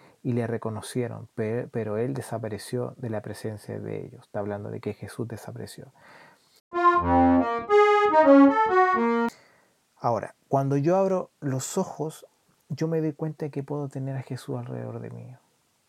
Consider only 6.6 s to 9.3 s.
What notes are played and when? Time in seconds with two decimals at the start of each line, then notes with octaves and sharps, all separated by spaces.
6.74 F4
6.98 F2
7.39 A#3
7.70 G#4
8.12 D#4
8.25 C#4
8.49 A4
8.69 F#4
8.95 A#3